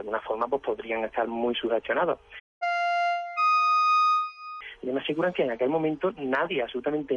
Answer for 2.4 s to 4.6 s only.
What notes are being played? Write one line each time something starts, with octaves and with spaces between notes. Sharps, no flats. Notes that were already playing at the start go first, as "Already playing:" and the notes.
F5
D#6